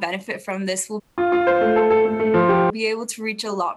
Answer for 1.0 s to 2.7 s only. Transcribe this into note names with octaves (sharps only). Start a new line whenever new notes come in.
F4
F4
C5
A3
A4
A4
A3
A3
F3
G4